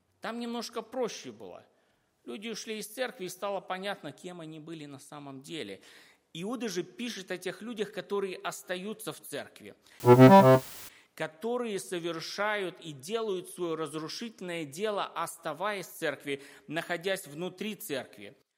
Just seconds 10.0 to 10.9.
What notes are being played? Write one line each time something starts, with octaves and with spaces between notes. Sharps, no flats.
B2
C3
G3
C3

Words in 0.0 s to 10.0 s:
Там немножко проще было. Люди ушли из церкви, и стало понятно, кем они были на самом деле. Иуда же пишет о тех людях, которые остаются в церкви